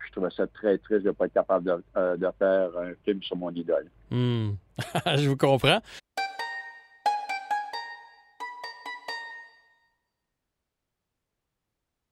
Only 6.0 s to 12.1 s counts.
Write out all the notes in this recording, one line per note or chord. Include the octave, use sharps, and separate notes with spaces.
G5
A#5
G#5
G5
G#5
A#5
B5
A#5
B5
A#5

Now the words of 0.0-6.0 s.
Puis je trouvais ça très triste de ne pas être capable de, euh, de faire un film sur mon idole. Hmm. je vous comprends.